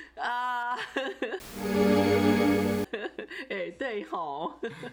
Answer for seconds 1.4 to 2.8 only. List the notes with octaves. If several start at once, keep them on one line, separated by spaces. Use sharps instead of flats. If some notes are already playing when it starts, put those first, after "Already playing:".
G2 A#3 D4 G#4 G#6 C#7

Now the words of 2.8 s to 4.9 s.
哎、欸，对吼，